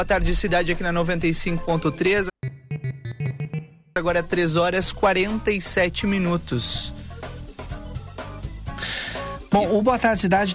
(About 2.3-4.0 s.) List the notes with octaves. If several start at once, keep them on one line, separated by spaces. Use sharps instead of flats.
C3
D3
C3
A#2
D3
C3
D3
D#3